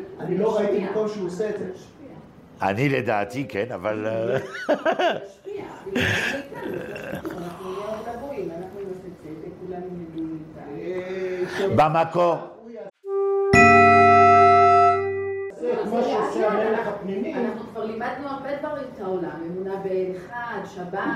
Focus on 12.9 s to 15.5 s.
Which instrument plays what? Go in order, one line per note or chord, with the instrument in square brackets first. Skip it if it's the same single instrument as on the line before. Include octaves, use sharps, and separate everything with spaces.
[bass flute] G4
[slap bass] G2 C#3 A#3 [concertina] F5 E6 [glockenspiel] B6 D#7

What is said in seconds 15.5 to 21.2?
כמו שעושה המלך הפנימי. אנחנו כבר לימדנו הרבה דברים את העולם, אמונה באחד, שבת,